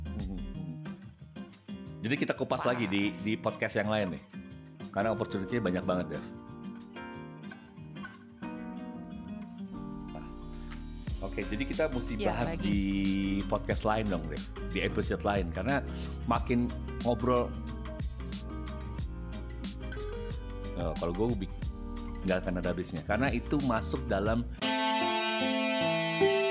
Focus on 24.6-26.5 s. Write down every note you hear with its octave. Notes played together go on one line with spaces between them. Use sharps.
A3 C4
F4
C4
E3
G4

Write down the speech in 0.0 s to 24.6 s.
Hmm. Jadi kita kupas Pas. lagi di di podcast yang lain nih. Karena opportunity banyak banget ya. Oke, jadi kita mesti Iya, bahas lagi. di podcast lain dong, Dev. Di episode lain karena makin ngobrol Eh, kalau gue nggak akan ada habisnya karena itu masuk dalam